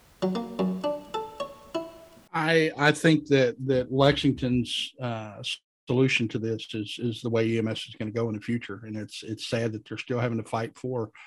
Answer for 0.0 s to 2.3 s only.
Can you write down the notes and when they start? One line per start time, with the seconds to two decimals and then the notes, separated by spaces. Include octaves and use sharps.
0.22 F#3
0.35 A#3
0.59 F#2
0.84 D4
1.14 A4
1.40 C#5
1.75 E4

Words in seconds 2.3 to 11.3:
I, I think that that Lexington's uh, solution to this is is the way EMS is going to go in the future, and it's it's sad that they're still having to fight for